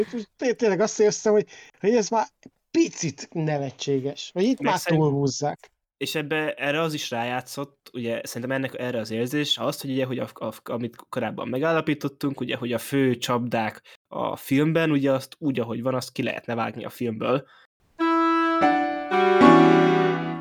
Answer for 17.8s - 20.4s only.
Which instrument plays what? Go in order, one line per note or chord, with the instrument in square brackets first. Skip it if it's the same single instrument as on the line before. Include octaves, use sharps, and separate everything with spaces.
[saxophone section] E4
[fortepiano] D4 D5 F#5
[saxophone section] G3 F#4
[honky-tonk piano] E3 B3 [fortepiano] C#4 D4 C#6